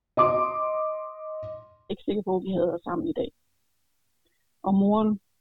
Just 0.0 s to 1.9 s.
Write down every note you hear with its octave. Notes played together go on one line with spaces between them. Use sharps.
D#5 C6 D6